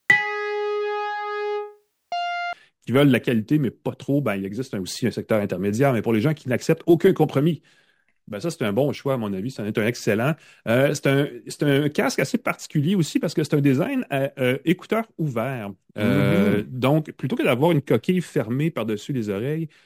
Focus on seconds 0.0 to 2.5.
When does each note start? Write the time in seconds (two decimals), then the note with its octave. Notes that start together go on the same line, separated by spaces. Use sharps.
0.10 G#4 B6
2.12 F5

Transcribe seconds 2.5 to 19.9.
qui veulent la qualité mais pas trop, ben il existe aussi un secteur intermédiaire. Mais pour les gens qui n'acceptent aucun compromis ben ça, c'est un bon choix, à mon avis. C'est un excellent. Euh, c'est un, c'est un casque assez particulier aussi parce que c'est un design à, euh, écouteur ouvert. Euh, mm-hmm. Donc, plutôt que d'avoir une coquille fermée par-dessus les oreilles,